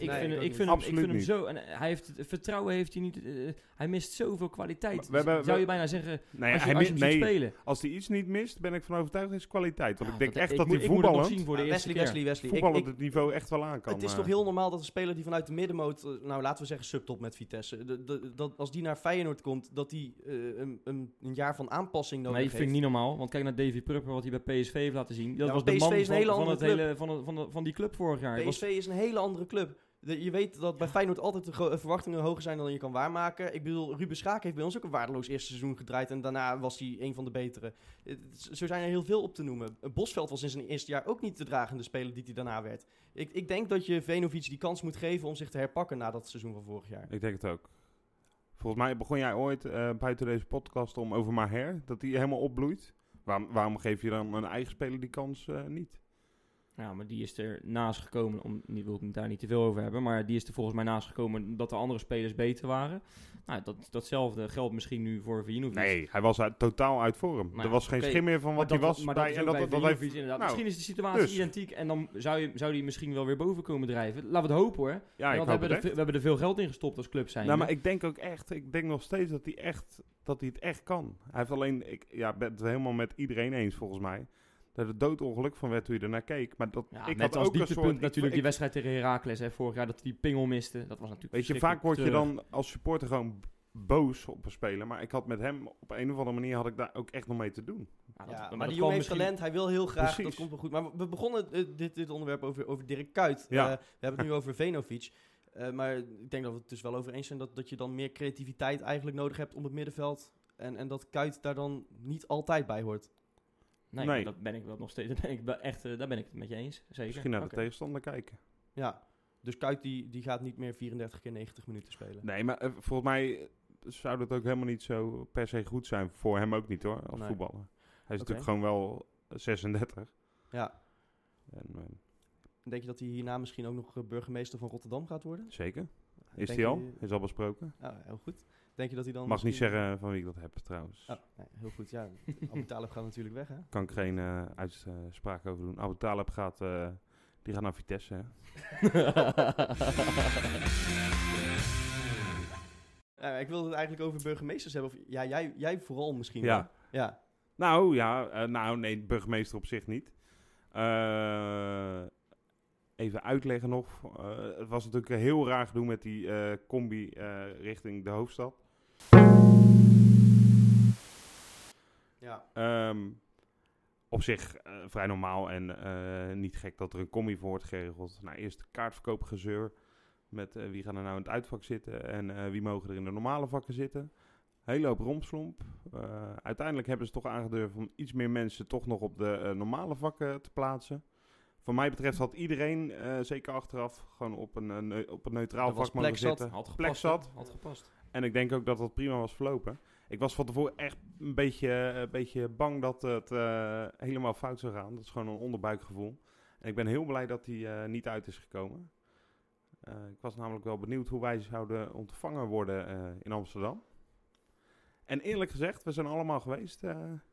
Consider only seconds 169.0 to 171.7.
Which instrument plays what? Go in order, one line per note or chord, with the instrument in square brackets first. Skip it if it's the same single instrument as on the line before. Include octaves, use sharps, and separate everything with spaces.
[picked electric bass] A#2 F#3 G#3